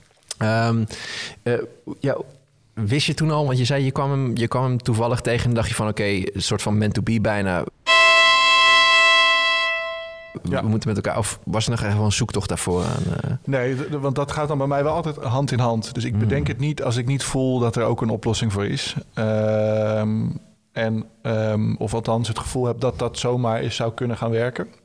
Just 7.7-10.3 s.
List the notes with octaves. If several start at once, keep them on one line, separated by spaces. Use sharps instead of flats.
E5 C6